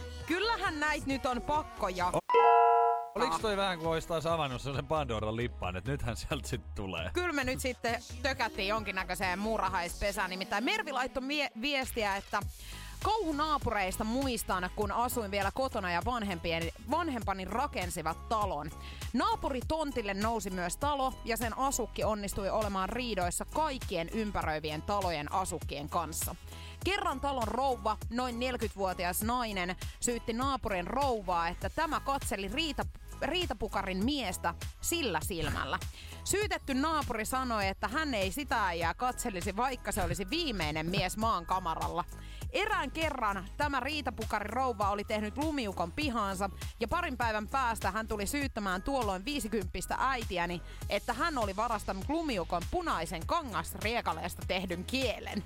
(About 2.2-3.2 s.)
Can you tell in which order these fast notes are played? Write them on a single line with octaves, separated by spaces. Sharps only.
B5 A#4 G#5 F5